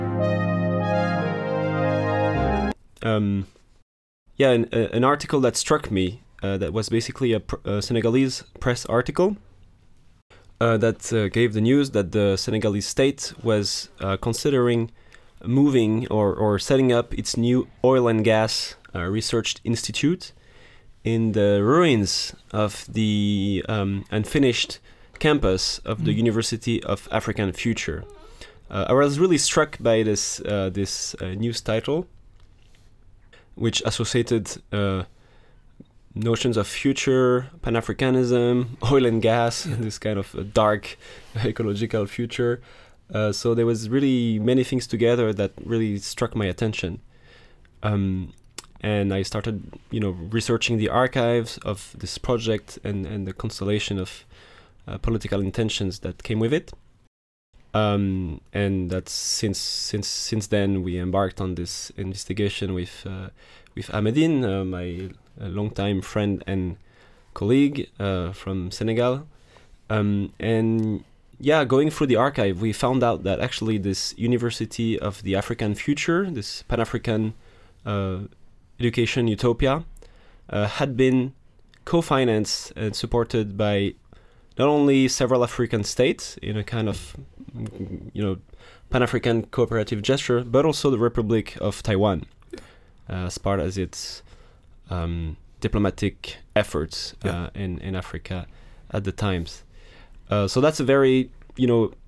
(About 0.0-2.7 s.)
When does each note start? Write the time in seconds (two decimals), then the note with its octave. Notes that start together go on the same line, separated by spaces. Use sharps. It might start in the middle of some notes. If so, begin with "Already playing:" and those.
Already playing: G#2 F3 C4
0.19 D#5
0.80 G#5
0.91 F5
1.01 G#5
1.11 G#2 D#3 C4 G#4
1.21 A#4
1.31 A#4
1.42 C5
1.57 F5
1.72 D#5
1.83 G#5
1.93 G#5
2.03 A#5
2.19 G#5
2.34 C2 C3 G#3 C4 F5
2.50 G#5